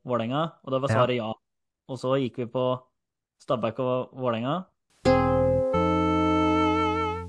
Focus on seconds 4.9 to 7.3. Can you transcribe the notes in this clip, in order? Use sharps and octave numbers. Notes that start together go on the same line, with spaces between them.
E1 C4 G#4
F2 D#4 A4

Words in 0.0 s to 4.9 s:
Vålerenga, og da var svaret ja. Og så gikk vi på Stabæk og Vålerenga.